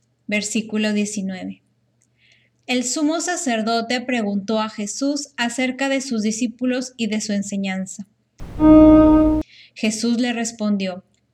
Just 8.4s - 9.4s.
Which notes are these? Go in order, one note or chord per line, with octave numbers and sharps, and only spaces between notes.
A#1 D#4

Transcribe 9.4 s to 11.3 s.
Jesús le respondió,